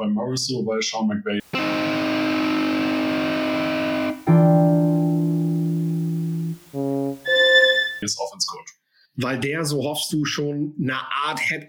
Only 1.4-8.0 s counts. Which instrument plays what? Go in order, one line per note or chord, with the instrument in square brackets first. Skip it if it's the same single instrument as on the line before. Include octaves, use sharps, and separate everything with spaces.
[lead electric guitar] C4 D#4
[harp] E3 D4 F4 A#4 G5
[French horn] C#3
[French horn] C5 [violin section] A6